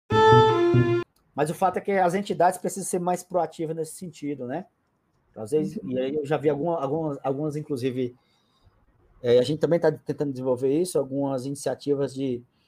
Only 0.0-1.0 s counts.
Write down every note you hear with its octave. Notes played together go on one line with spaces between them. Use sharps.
A2 A4
B2
F4
B2